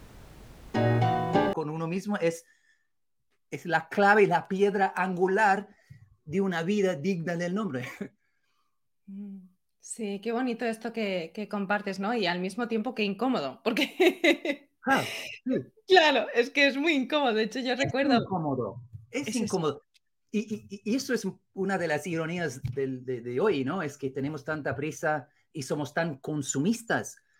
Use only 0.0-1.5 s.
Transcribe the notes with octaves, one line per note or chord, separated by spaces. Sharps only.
A#2 D#4 F#4 G#4
E3 F#4 F5 F#5
D2 G3 D4 G4 G#4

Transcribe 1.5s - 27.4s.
con uno mismo es es la clave la piedra angular de una vida digna del nombre. Sí, qué bonito esto que, compartes, ¿no? Y al mismo tiempo que incómodo, porque... Ah, claro, es que es muy incómodo. De hecho, yo recuerdo... Es incómodo, es, incómodo. Y, eso es una de las ironías de, hoy, ¿no? Es que tenemos tanta prisa y somos tan consumistas